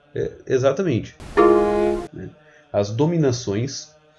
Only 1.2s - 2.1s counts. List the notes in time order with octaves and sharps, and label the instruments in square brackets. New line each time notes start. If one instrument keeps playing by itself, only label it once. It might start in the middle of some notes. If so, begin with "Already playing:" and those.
[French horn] G#3 [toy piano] E4 G#4 A#4 [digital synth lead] F4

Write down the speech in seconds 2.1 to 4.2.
Né? As dominações